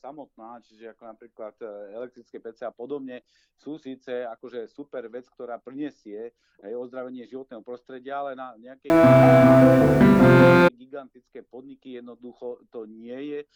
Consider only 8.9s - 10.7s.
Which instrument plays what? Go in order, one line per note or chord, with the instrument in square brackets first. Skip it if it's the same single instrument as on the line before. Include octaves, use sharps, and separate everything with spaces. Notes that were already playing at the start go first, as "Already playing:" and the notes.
Already playing: [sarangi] E3 [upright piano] E4
[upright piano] C3
B3
C3
C4
D2
G3
[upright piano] C3 [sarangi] F3
[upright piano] C4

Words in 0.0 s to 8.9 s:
samotná, čiže ako napríklad elektrické PC a podobne, sú síce ako akože super vec, ktorá prinesie aj ozdravenie životného prostredia, ale na nejaké